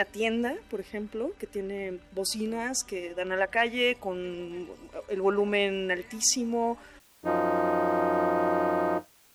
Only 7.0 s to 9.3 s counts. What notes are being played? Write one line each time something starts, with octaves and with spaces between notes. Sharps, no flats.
F#2 F3 D#4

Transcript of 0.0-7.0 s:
tienda, por ejemplo, que tiene bocinas que dan a la calle con el volumen altísimo